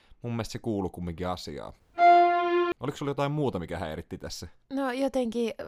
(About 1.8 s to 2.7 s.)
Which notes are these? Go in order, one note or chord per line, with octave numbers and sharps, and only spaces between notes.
F4 F5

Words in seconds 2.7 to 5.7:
Oliko sulla jotain muuta, mikä häiritti tässä? No jotenkin